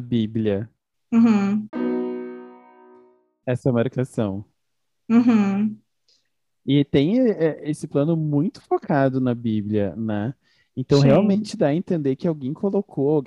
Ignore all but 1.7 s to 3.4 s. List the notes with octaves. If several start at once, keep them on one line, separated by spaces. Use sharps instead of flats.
F#3 B3 D#4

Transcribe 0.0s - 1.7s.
Bíblia Uhum,